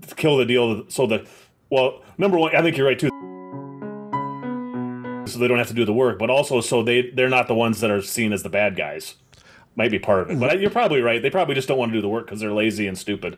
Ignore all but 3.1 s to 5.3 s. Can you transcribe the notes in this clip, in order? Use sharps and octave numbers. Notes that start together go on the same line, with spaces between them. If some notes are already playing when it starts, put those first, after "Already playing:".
Already playing: C#4 B5
F#3
C#3
G#3
C#3 B5
B3
B2
B3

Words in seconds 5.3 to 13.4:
So they don't have to do the work, but also so they they're not the ones that are seen as the bad guys. Might be part of it, but you're probably right. They probably just don't want to do the work because they're lazy and stupid.